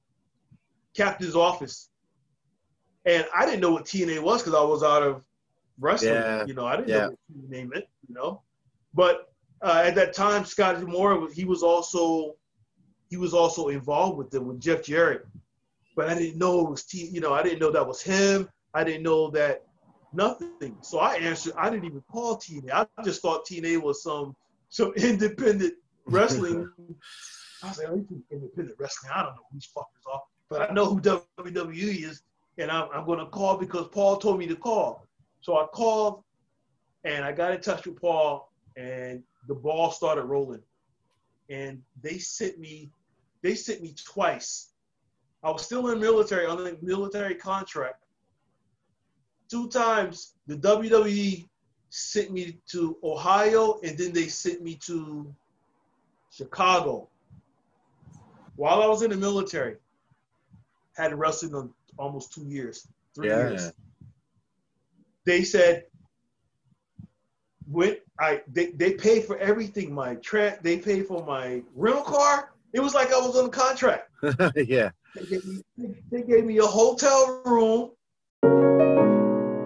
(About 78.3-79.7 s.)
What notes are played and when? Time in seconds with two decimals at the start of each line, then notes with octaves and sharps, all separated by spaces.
78.43 C#3 F#3 C#4 A#4
78.61 C#5
78.79 D#5
78.97 B2 G#3 D#4 C#5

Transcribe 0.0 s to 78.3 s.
captain's office, and I didn't know what TNA was because I was out of wrestling. Yeah. You know, I didn't Yeah. know what TNA meant. You know, but uh, at that time, Scott D'Amore he was also he was also involved with them with Jeff Jarrett, but I didn't know it was T. You know, I didn't know that was him. I didn't know that nothing. So I answered. I didn't even call TNA. I just thought TNA was some some independent wrestling. I was like, oh, independent wrestling. I don't know who these fuckers are, but I know who WWE is, and I'm, I'm going to call because Paul told me to call. So I called, and I got in touch with Paul, and the ball started rolling, and they sent me, they sent me twice. I was still in military on a military contract. Two times the WWE sent me to Ohio, and then they sent me to Chicago. While I was in the military, had wrestled in almost two years, three Yeah. years. They said, when I they, they paid for everything, my tra- they paid for my rental car. It was like I was on a contract. yeah. They gave me, they gave me a hotel room,